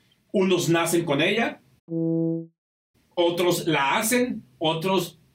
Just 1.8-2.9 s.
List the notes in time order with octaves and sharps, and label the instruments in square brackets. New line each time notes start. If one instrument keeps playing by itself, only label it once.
[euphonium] E3